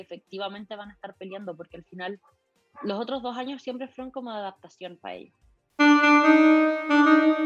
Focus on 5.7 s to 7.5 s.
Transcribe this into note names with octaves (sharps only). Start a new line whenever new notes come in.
D4
D4
D#4
D4
D#4
D#4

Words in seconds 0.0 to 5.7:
efectivamente van a estar peleando, porque al final los otros dos años siempre fueron como de adaptación para ellos.